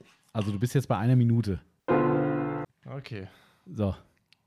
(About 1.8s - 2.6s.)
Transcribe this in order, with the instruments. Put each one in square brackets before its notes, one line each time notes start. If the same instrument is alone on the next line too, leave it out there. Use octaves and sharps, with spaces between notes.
[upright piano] B1 D3 B3 F4 C5